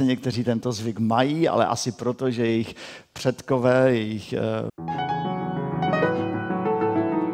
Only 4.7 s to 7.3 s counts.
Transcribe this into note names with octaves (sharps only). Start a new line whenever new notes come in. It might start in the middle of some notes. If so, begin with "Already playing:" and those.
E2
G#5
C#3 F#5
E2 G#5
F#3
E2
C#3
E2
F#5
F#3
D#5
A2 B4
A2
A2
F#3
F#3 A4
A2 A4
A2 E4
F#3 D#4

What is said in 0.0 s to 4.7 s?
někteří tento zvyk mají, ale asi proto, že jejich předkové, jejich eh,